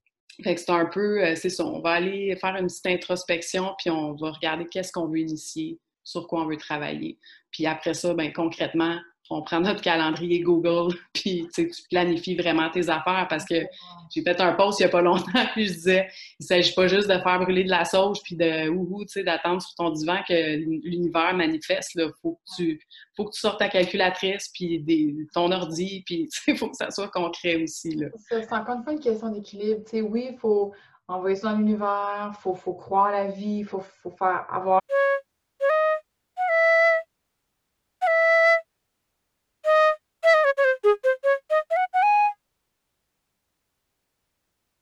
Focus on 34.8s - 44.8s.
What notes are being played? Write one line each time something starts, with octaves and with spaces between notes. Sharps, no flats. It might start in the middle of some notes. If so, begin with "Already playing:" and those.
C#5
C#5
D#5
F#5
E5
F#5
E5
D#5
E5
D#5
C#5
C#5
C5
G#4
C5
C#5
D#5
E5
F#5
F#5
G#5